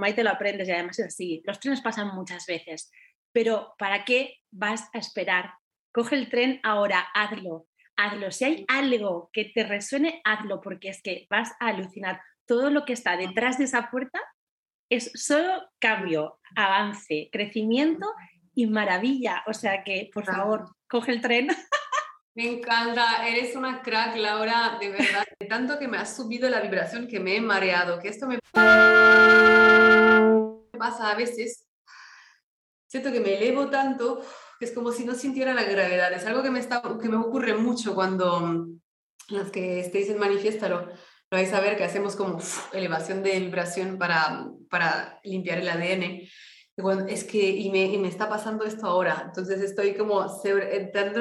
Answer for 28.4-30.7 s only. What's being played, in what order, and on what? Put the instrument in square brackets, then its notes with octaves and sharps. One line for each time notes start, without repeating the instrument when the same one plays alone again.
[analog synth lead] A3 [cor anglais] F4 [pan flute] F6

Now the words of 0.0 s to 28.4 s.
Maite lo aprendes y además es así, los trenes pasan muchas veces, pero ¿para qué vas a esperar? Coge el tren ahora, hazlo, hazlo. Si hay algo que te resuene, hazlo, porque es que vas a alucinar todo lo que está detrás de esa puerta es solo cambio, avance, crecimiento y maravilla. O sea que, por favor, coge el tren. Me encanta, eres una crack, Laura, de verdad. De tanto que me has subido la vibración que me he mareado, que esto me